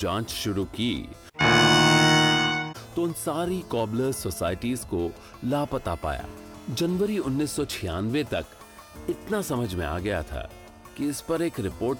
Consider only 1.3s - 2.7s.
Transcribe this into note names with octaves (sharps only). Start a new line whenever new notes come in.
D2 A#2 D#3 F#5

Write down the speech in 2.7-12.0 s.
तो उन सारी कॉबलर सोसाइटीज को लापता पाया। जनवरी 1996 तक इतना समझ में आ गया था कि इस पर एक रिपोर्ट